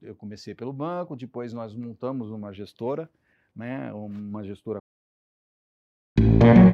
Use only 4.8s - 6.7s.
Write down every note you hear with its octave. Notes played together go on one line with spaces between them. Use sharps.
A1
A#2
F#3